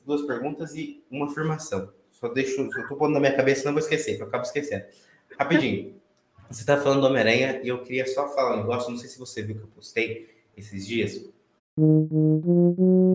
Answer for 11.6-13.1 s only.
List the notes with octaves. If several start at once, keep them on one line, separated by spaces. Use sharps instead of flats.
D#3
D#3
F3
F#3